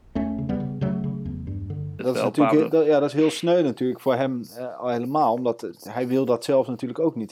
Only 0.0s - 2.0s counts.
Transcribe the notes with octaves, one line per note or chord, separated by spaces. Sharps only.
E2 A3 C#4
C#3
G3 B3
C#3
C#3 F#3 A3
C#3
E2
G2
D3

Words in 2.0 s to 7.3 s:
Ja, dat is natuurlijk dat, ja, dat is heel sneu natuurlijk voor hem al helemaal. Omdat hij wil dat zelf natuurlijk ook niet.